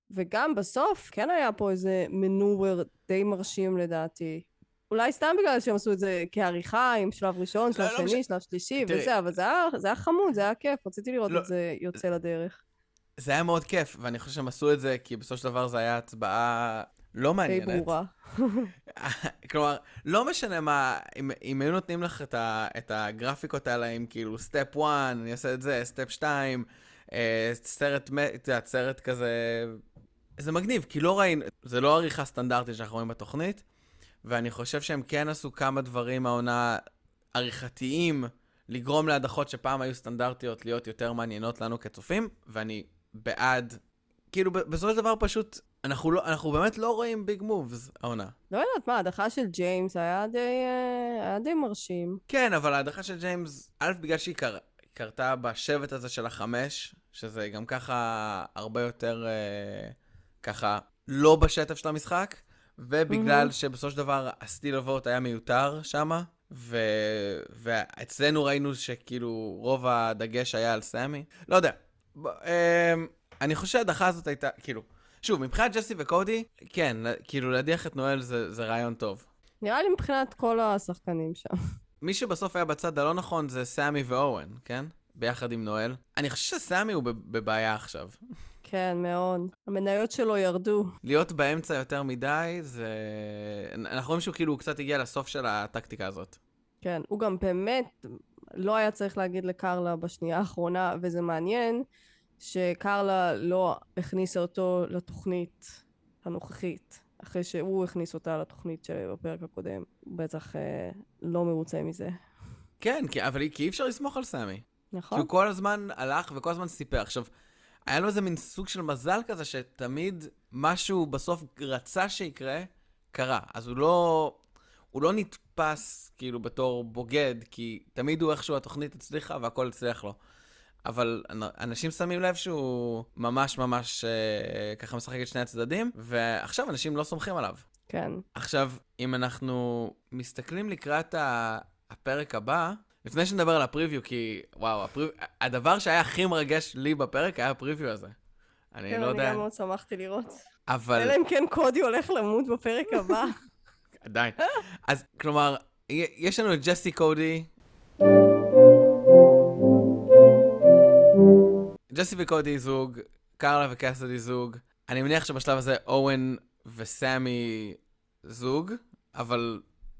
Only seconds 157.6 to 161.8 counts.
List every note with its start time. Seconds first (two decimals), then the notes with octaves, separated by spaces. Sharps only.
158.00 A2 G3 D4 D5
158.52 B2 B3 D4 C5
159.04 C3 F3 C4 C5
159.57 A2 G3 C4
160.09 B2 A3 C4 C5
160.61 C3 F3 C4 D5
161.13 G2 E3 G3